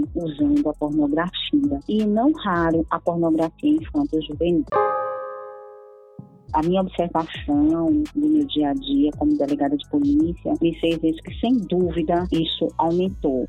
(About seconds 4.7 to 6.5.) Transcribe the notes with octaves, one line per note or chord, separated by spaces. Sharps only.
G#4 C5 D5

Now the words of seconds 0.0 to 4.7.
usando a pornografia. E não raro a pornografia infanto-juvenil.